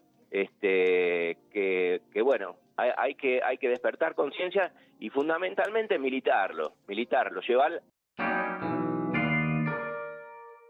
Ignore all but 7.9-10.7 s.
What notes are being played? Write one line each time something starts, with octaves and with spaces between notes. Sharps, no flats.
F#3 G3 A#3 C#4 D#4 G4
B1 E3
D#2 B3 D5 F5 C6
A#4 D5